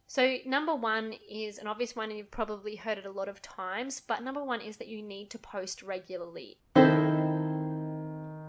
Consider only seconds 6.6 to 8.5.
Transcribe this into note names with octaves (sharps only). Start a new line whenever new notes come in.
D#3 C4 E4 A4 C5 D#5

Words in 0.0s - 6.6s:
So, number 1 is an obvious one and you've probably heard it a lot of times, but number 1 is that you need to post regularly.